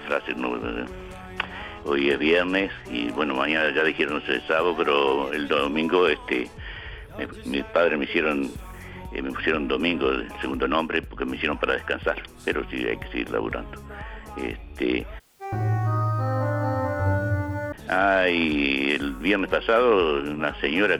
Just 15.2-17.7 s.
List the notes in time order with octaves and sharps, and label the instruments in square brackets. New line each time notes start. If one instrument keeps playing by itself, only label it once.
[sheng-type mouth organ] G4
[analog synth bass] A2 [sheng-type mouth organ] F#4
[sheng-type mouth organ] D#4
C4
D4
C4
[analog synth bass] F#2
[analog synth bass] G2 [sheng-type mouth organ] D4
[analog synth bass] G2
A2
F#2
[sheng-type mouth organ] D4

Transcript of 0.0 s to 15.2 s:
frases, ¿no? Hoy es viernes y bueno, mañana ya dijeron no sé, sábado, pero el domingo este mis padres me hicieron eh, me pusieron domingo el segundo nombre porque me hicieron para descansar, pero sí hay que seguir laburando. Este,